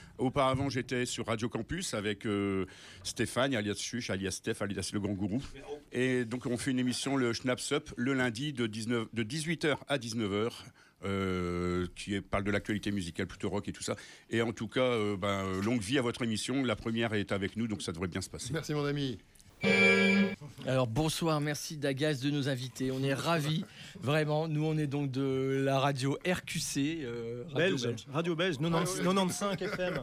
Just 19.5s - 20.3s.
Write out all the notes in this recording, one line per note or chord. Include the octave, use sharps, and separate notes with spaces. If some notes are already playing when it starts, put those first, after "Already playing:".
D#2 A2 G3 A#3 G#6 D7